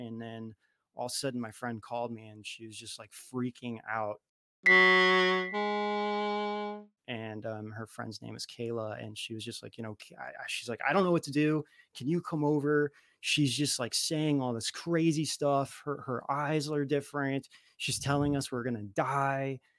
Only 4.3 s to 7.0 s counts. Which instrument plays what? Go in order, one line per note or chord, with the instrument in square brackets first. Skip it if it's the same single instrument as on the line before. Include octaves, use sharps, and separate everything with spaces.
[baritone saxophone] F#3 [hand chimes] B6 C7
[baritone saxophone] G#3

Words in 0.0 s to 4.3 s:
and then all of a sudden my friend called me and she was just like freaking out